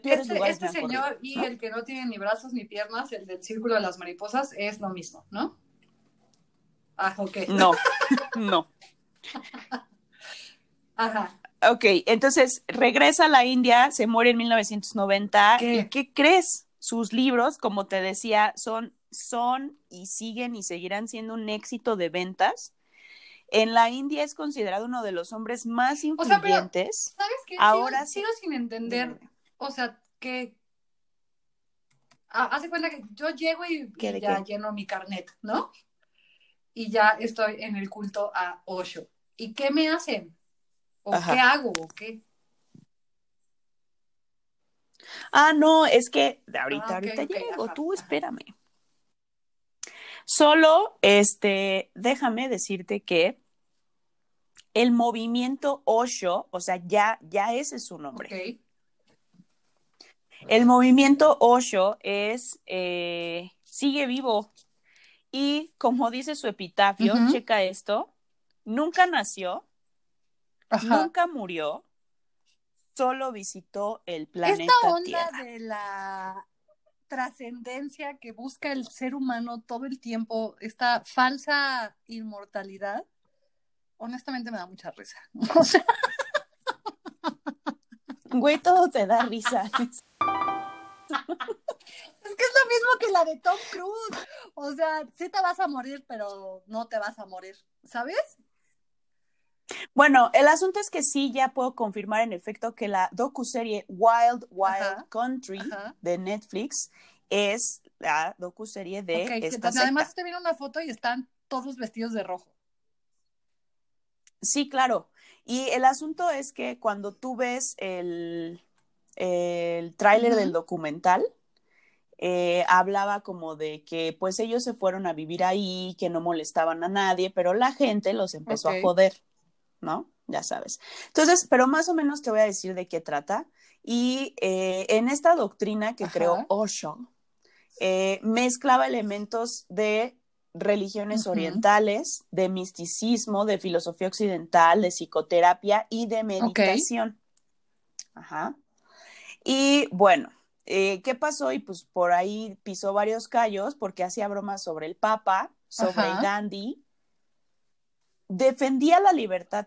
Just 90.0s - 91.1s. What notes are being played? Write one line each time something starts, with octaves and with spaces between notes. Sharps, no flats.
D6
G5
B5
D6
G5